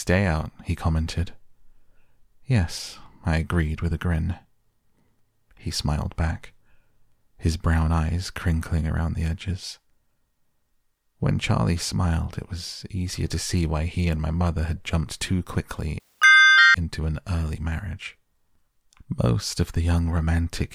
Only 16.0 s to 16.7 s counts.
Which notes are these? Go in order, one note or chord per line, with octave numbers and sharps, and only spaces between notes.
D#6 G6 C7
F6 A#6